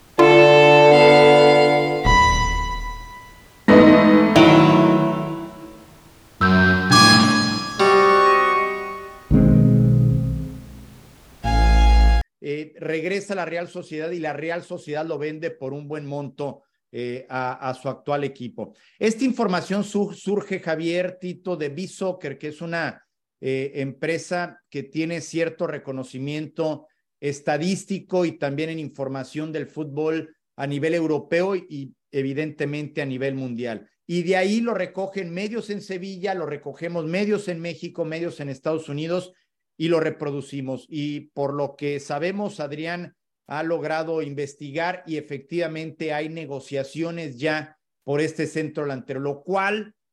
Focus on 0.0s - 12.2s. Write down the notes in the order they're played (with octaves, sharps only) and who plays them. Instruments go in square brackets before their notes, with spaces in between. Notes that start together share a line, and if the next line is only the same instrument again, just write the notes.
[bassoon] D3 [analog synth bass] F4 [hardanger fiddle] A4
[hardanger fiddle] B3 F5
[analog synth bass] D#1 [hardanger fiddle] B5
[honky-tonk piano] G#2 B3 D#4 [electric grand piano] E3 A3 A#6
[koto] D#3 F#3 [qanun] E4 [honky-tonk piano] E5
[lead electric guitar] F#2 [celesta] E6 G6
[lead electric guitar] C2 A2 [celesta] D4 D6 [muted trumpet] G#5
[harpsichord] G3 [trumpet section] C4 F#4 D#5 [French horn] G4 [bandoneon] C#6
[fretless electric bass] B1 D#3 G#3 C4
[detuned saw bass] A1 [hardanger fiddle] F5 G#5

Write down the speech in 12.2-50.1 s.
regresa a la Real Sociedad y la Real Sociedad lo vende por un buen monto eh, a, su actual equipo. Esta información surge, Javier Tito, de B-Soccer, que es una eh, empresa que tiene cierto reconocimiento estadístico y también en información del fútbol a nivel europeo y evidentemente a nivel mundial. Y de ahí lo recogen medios en Sevilla, lo recogemos medios en México, medios en Estados Unidos y lo reproducimos. Y por lo que sabemos, Adrián, ha logrado investigar y efectivamente hay negociaciones ya por este centro delantero, lo cual